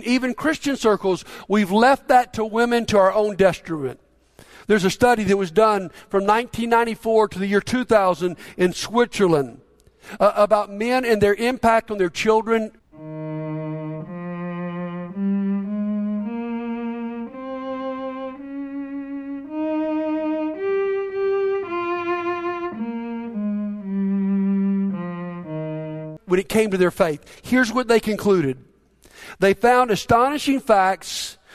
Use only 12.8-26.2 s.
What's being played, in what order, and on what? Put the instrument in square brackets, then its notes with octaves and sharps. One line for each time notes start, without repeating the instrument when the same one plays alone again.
[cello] D#3
F3
G3
G#3
A#3
C4
C#4
D#4
G4
G4
F4
A#3
G#3
G3
F3
D#3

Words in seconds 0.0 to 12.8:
even Christian circles, we've left that to women to our own detriment. There's a study that was done from 1994 to the year 2000 in Switzerland uh, about men and their impact on their children